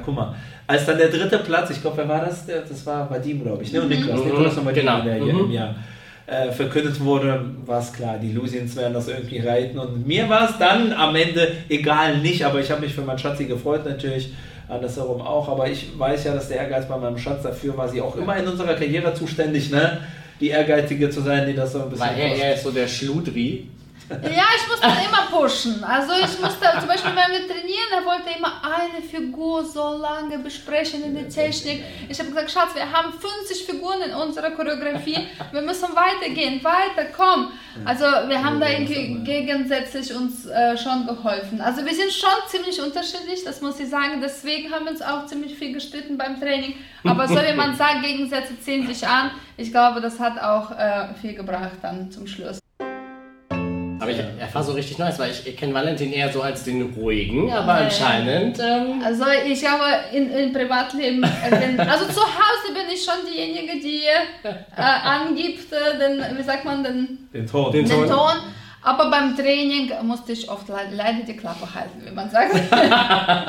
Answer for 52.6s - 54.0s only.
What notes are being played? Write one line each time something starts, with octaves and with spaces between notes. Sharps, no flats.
C4 G4
F2 A4 C#5 E7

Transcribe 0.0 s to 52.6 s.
guck mal, als dann der dritte Platz, ich glaube, wer war das? Der, das war Vadim, glaube ich, ne? Und Niklas, Mhm. Niklas und Vadim, Genau. der hier Mhm. im Jahr äh, verkündet wurde, war es klar, die Lusians werden das irgendwie reiten. Und mir war es dann am Ende egal nicht, aber ich habe mich für meinen Schatzi gefreut natürlich. Andersherum auch, aber ich weiß ja, dass der Ehrgeiz bei meinem Schatz dafür war, sie auch immer in unserer Karriere zuständig, ne? Die Ehrgeizige zu sein, die das so ein bisschen. Weil er, er ist so der Schludri. Ja, ich musste immer pushen. Also ich musste, zum Beispiel wenn wir trainieren, er wollte immer eine Figur so lange besprechen in der Technik. Ich habe gesagt, Schatz, wir haben 50 Figuren in unserer Choreografie. Wir müssen weitergehen, weiter, komm. Also wir haben da irgendwie gegensätzlich uns äh, schon geholfen. Also wir sind schon ziemlich unterschiedlich, das muss ich sagen. Deswegen haben wir uns auch ziemlich viel gestritten beim Training. Aber so wie man sagt, Gegensätze ziehen sich an. Ich glaube, das hat auch äh, viel gebracht dann zum Schluss.